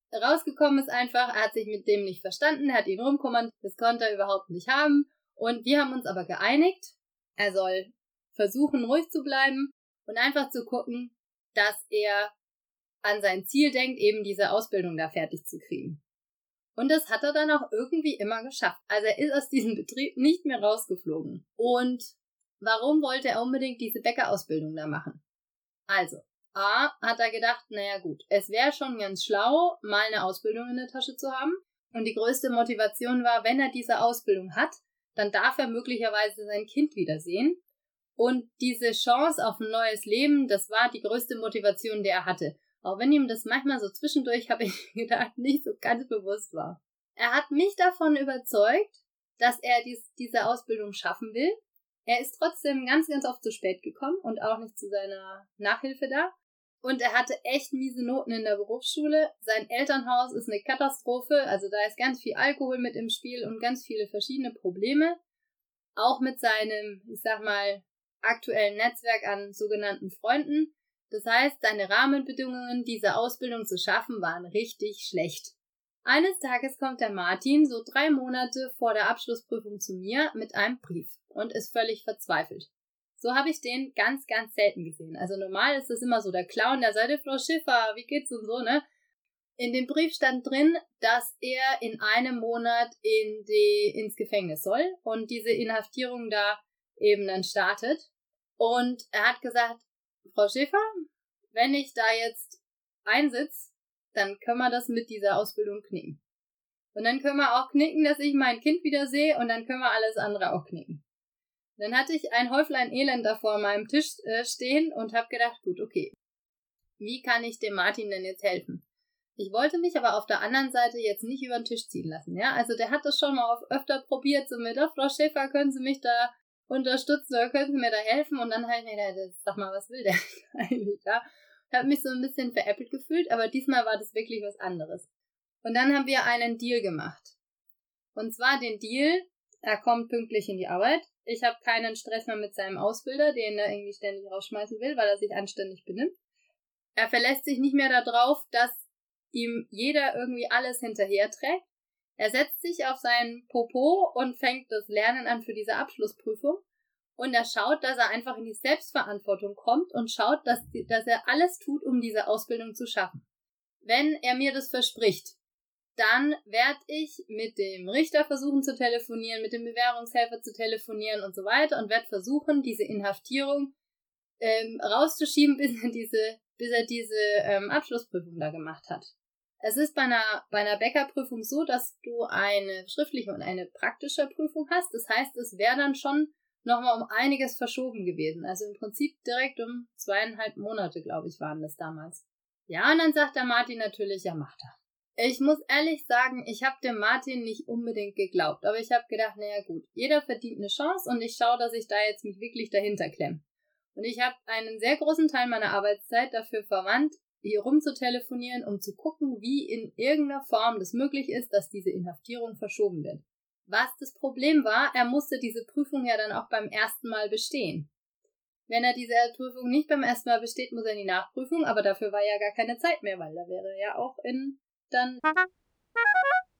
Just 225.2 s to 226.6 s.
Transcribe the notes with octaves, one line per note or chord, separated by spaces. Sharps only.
D#4
F#4
A#4
G#5
F#5
C#5
F#5